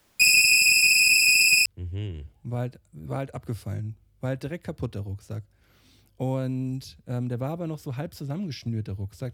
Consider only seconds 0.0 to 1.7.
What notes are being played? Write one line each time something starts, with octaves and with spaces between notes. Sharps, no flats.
D#7 E7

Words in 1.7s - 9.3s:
Mhm. War halt, war halt abgefallen. War halt direkt kaputt, der Rucksack. Und ähm, der war aber noch so halb zusammengeschnürt, der Rucksack.